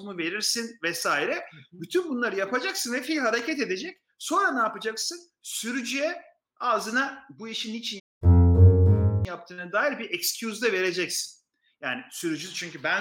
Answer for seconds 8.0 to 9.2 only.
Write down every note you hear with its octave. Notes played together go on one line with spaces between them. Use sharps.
F2
F#2
G#2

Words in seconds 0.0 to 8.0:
mu verirsin vesaire. Bütün bunları yapacaksın ve fil hareket edecek. Sonra ne yapacaksın? Sürücüye ağzına bu işin niçin